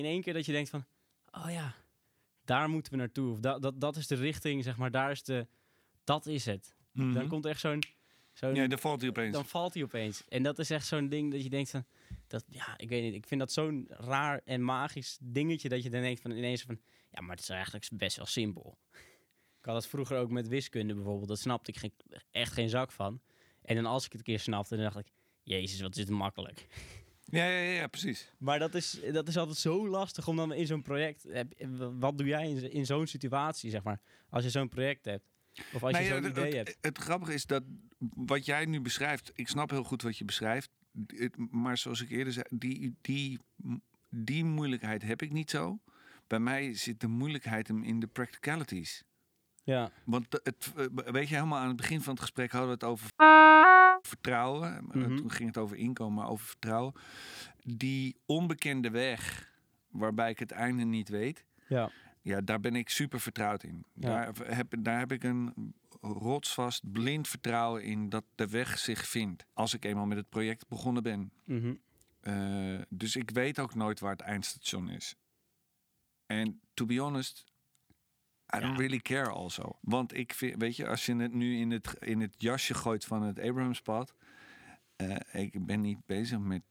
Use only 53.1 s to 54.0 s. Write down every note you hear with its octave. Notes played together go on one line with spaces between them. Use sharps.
D#4
F#4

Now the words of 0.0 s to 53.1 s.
in één keer dat je denkt van, oh ja, daar moeten we naartoe. Of dat, dat, dat is de richting, zeg maar, daar is de, dat is het. Dan Mhm. komt echt zo'n, Ja, dan valt hij opeens. dan valt hij opeens. En dat is echt zo'n ding dat je denkt van, dat, ja, ik weet niet, ik vind dat zo'n raar en magisch dingetje dat je dan denkt van ineens van, ja, maar het is eigenlijk best wel simpel. Ik had het vroeger ook met wiskunde bijvoorbeeld, dat snapte ik geen, echt geen zak van. En dan als ik het een keer snapte, dan dacht ik, jezus, wat is het makkelijk. Ja, ja, ja, precies. Maar dat is, dat is altijd zo lastig om dan in zo'n project, heb- wat doe jij in, in zo'n situatie, zeg maar, als je zo'n project hebt? Of als je zo'n idee het, hebt. het grappige is dat wat jij nu beschrijft, ik snap heel goed wat je beschrijft. Maar zoals ik eerder zei, die, die, die moeilijkheid heb ik niet zo. Bij mij zit de moeilijkheid hem in de practicalities. Ja, Want het, weet je, helemaal aan het begin van het gesprek hadden we het over